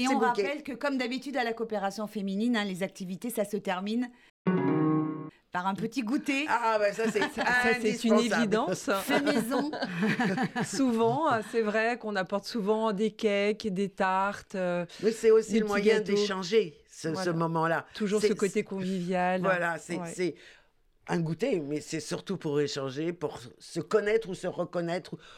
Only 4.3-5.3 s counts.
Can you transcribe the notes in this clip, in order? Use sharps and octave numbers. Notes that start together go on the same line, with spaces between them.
F#3
C#3
D#3